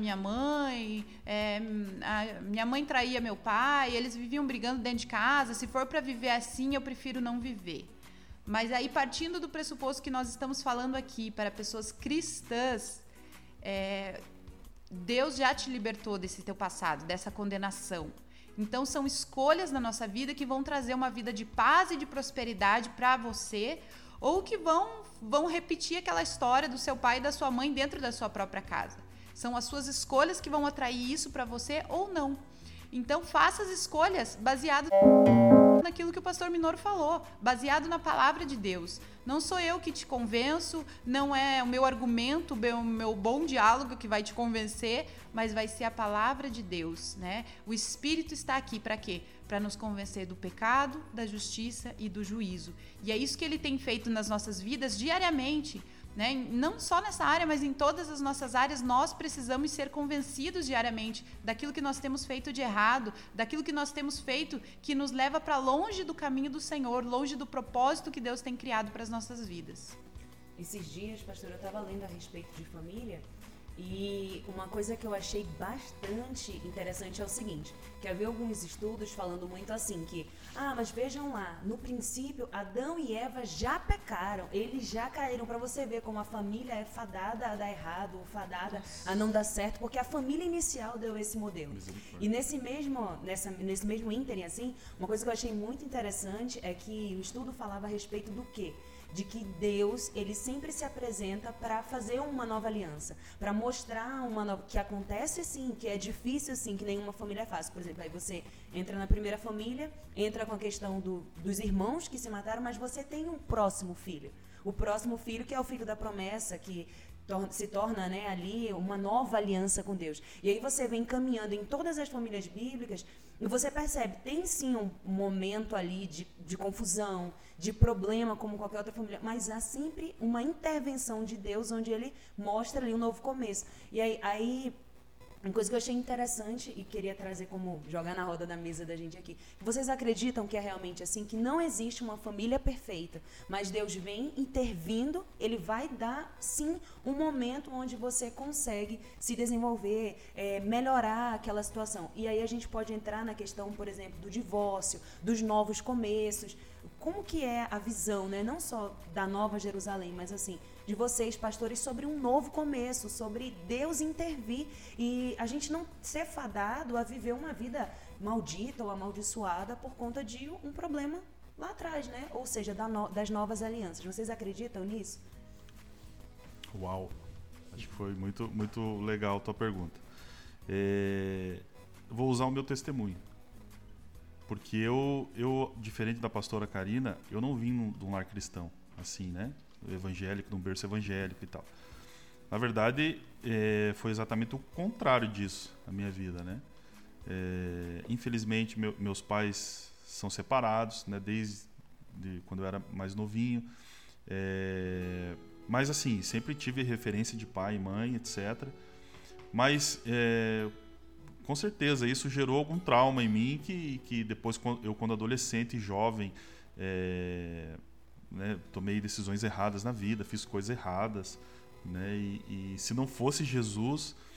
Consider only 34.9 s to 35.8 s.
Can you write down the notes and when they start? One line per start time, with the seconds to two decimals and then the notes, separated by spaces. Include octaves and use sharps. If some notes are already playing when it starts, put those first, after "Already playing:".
Already playing: G3
35.02 G#3 C4
35.26 A#2 G3
35.51 G#3 C4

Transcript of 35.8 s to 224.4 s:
naquilo que o pastor Minoro falou, baseado na palavra de Deus. Não sou eu que te convenço, não é o meu argumento, o meu, meu bom diálogo que vai te convencer, mas vai ser a palavra de Deus, né? O Espírito está aqui para quê? Para nos convencer do pecado, da justiça e do juízo. E é isso que ele tem feito nas nossas vidas diariamente. Né? Não só nessa área, mas em todas as nossas áreas, nós precisamos ser convencidos diariamente daquilo que nós temos feito de errado, daquilo que nós temos feito que nos leva para longe do caminho do Senhor, longe do propósito que Deus tem criado para as nossas vidas. Esses dias, pastor, eu estava lendo a respeito de família e uma coisa que eu achei bastante interessante é o seguinte, que havia alguns estudos falando muito assim que, ah, mas vejam lá, no princípio Adão e Eva já pecaram, eles já caíram para você ver como a família é fadada a dar errado, ou fadada a não dar certo, porque a família inicial deu esse modelo. E nesse mesmo, nessa, nesse mesmo ínterim assim, uma coisa que eu achei muito interessante é que o estudo falava a respeito do quê? De que Deus ele sempre se apresenta para fazer uma nova aliança, para mostrar uma nova, que acontece sim, que é difícil sim, que nenhuma família é fácil. Por exemplo, aí você entra na primeira família, entra com a questão do, dos irmãos que se mataram, mas você tem um próximo filho. O próximo filho que é o filho da promessa, que se torna né, ali uma nova aliança com Deus. E aí você vem caminhando em todas as famílias bíblicas e você percebe, tem sim um momento ali de, de confusão, de problema, como qualquer outra família, mas há sempre uma intervenção de Deus onde ele mostra ali um novo começo. E aí, aí uma coisa que eu achei interessante e queria trazer como jogar na roda da mesa da gente aqui. Vocês acreditam que é realmente assim, que não existe uma família perfeita, mas Deus vem intervindo, ele vai dar sim um momento onde você consegue se desenvolver, é, melhorar aquela situação. E aí a gente pode entrar na questão, por exemplo, do divórcio, dos novos começos. Como que é a visão, né? Não só da Nova Jerusalém, mas assim, de vocês, pastores, sobre um novo começo, sobre Deus intervir e a gente não ser fadado a viver uma vida maldita ou amaldiçoada por conta de um problema lá atrás, né? Ou seja, das novas alianças. Vocês acreditam nisso? Uau! Acho que foi muito, muito legal a tua pergunta. É... Vou usar o meu testemunho. Porque eu, eu, diferente da pastora Karina, eu não vim de um lar cristão, assim, né? evangélico, num berço evangélico e tal. Na verdade, é, foi exatamente o contrário disso a minha vida, né? É, infelizmente, meu, meus pais são separados, né? Desde de quando eu era mais novinho. É, mas assim, sempre tive referência de pai e mãe, etc. Mas é, com certeza isso gerou algum trauma em mim que, que depois eu quando adolescente e jovem é, né, tomei decisões erradas na vida, fiz coisas erradas, né, e, e, se não fosse Jesus,